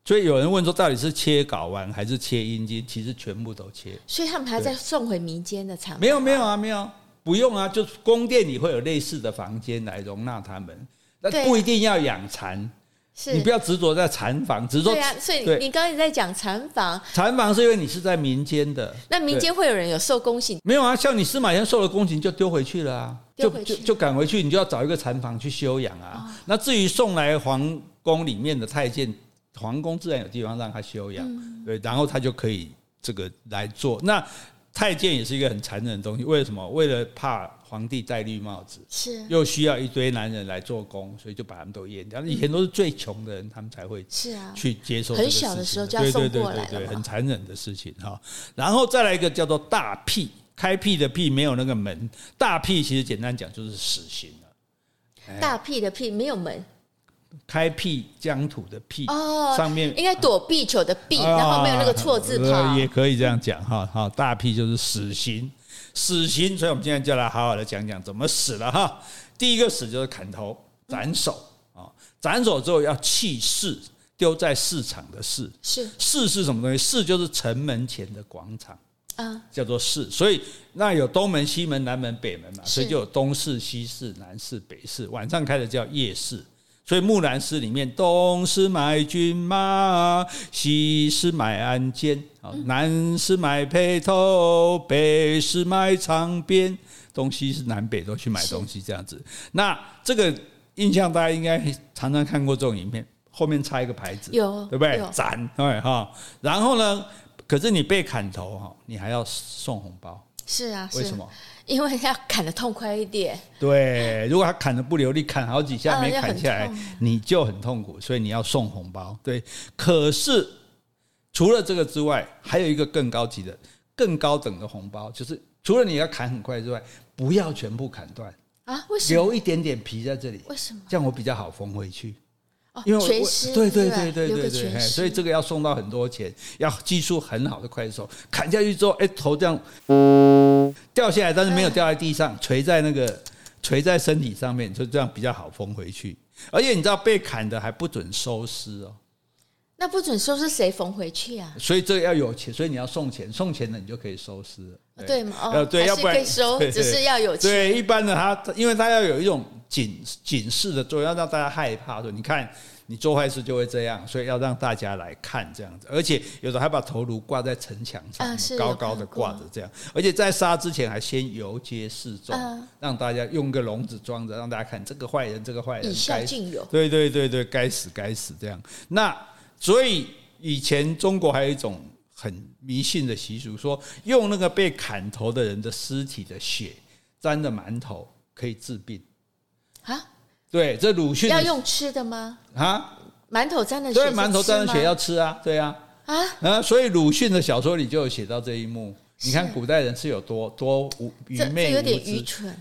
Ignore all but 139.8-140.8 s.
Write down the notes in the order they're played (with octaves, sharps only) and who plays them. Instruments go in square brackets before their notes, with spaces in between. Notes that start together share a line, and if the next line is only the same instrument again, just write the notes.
[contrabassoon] C#3